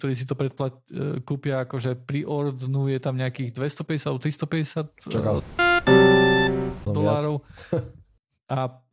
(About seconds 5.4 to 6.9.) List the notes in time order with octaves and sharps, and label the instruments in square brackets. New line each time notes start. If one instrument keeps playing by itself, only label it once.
[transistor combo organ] F4
[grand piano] C3 F#3 G3 [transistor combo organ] A5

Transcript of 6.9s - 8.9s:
dolárov. A,